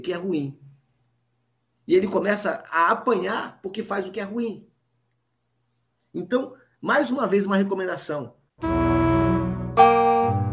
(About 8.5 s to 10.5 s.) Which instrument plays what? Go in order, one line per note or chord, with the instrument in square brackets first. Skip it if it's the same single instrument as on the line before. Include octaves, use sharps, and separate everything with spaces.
[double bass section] B1 E2 F#3 [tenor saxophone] E4
[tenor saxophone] A#3 [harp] G5 D6
[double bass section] G2 A#2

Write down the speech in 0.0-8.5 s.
que é ruim. E ele começa a apanhar porque faz o que é ruim. Então, mais uma vez, uma recomendação: